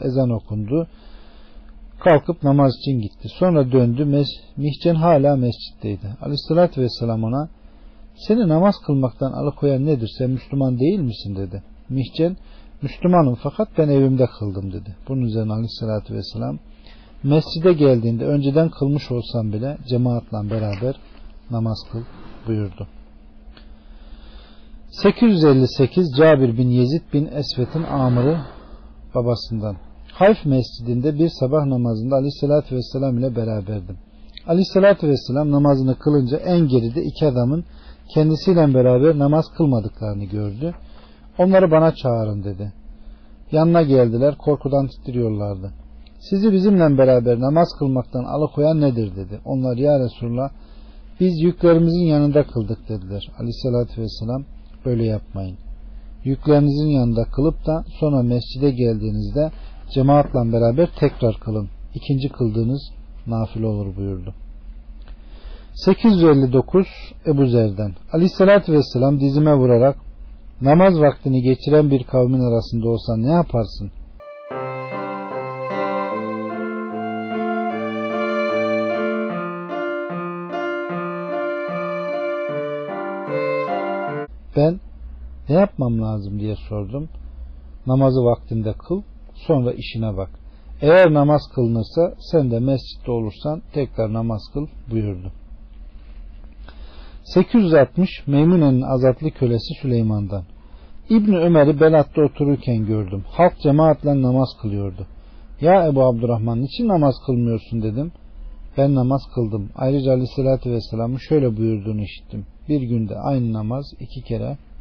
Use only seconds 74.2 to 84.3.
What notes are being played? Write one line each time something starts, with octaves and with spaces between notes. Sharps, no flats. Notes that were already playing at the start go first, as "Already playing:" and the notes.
Already playing: D5
C3 C5
G3 D4
C3 C5
G3 D4
A2
A3 F4
A2 F5
A3 F4
A2 D5
A3 F4
A2
A3 F4
F3
D4 F4
F3
D4 F4
F3 D5
D4 F4
F3
D4 F4
D3
G3 D4 F4
D3 C5
G3 D4 F4 F5
D3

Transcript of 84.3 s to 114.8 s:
Ben ne yapmam lazım diye sordum. Namazı vaktinde kıl sonra işine bak. Eğer namaz kılınırsa sen de mescitte olursan tekrar namaz kıl buyurdu. 860 Meymune'nin azatlı kölesi Süleyman'dan. İbni Ömer'i Belat'ta otururken gördüm. Halk cemaatle namaz kılıyordu. Ya Ebu Abdurrahman niçin namaz kılmıyorsun dedim. Ben namaz kıldım. Ayrıca Aleyhisselatü Vesselam'ın şöyle buyurduğunu işittim. Bir günde aynı namaz iki kere